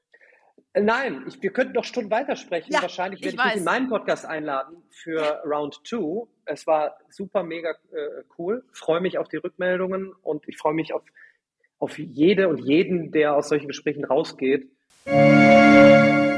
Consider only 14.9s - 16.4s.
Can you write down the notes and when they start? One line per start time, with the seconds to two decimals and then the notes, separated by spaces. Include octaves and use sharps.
15.11 A2 D3 C#5 F5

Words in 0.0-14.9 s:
Äh, nein, ich, wir könnten noch Stunden weitersprechen. Ja, Wahrscheinlich werde ich, ich dich in meinen Podcast einladen für. Round 2. Es war super, mega äh, cool. Freue mich auf die Rückmeldungen und ich freue mich auf, auf jede und jeden, der aus solchen Gesprächen rausgeht